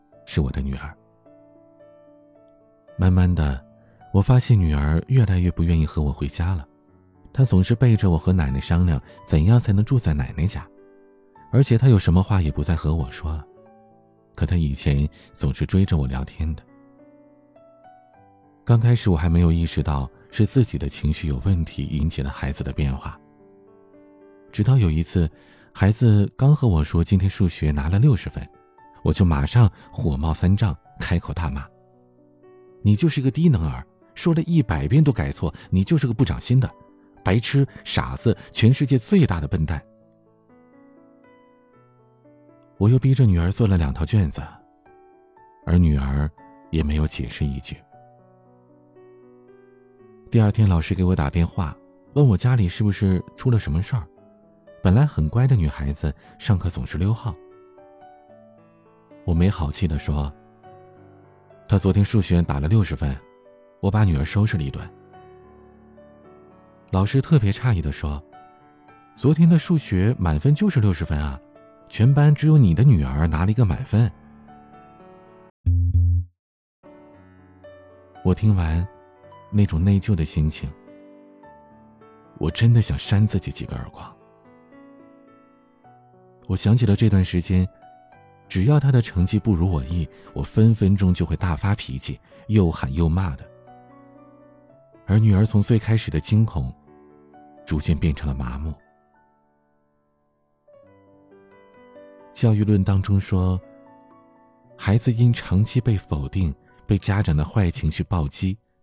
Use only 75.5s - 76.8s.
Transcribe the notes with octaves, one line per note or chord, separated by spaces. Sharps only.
F2
F2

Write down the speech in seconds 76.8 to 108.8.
我听完，那种内疚的心情，我真的想扇自己几个耳光。我想起了这段时间，只要他的成绩不如我意，我分分钟就会大发脾气，又喊又骂的。而女儿从最开始的惊恐，逐渐变成了麻木。教育论当中说，孩子因长期被否定、被家长的坏情绪暴击，